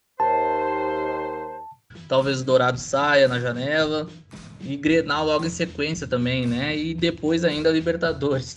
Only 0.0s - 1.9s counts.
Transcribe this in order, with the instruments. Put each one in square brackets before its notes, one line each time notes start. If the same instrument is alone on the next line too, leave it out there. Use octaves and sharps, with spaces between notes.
[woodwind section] D#2 C5 [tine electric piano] A5